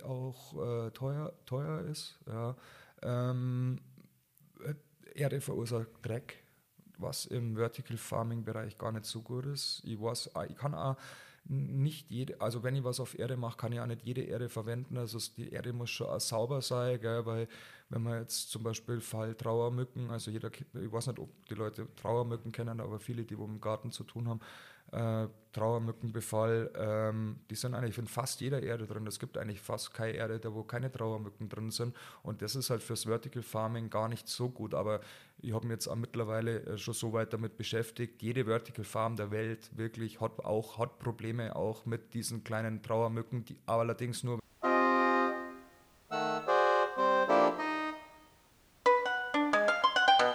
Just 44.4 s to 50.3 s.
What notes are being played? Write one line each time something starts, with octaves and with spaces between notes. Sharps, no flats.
C4 F4 G4 D#5 G#5
D#3 A3 F#5 E6
F#4 G#4 C5 D5
G3 C4 C5
F3 A#3 D4 E4 G4 A4
D#4 D#5
B4
F#5
D4
G#3
F5
C6
F#5
G5
B2